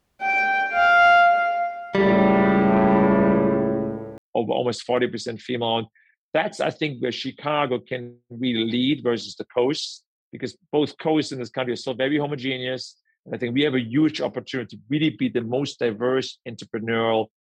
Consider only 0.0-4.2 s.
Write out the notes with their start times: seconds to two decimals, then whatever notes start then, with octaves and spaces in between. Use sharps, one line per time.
0.22 G5
0.73 F5
1.95 C#2 A2 G3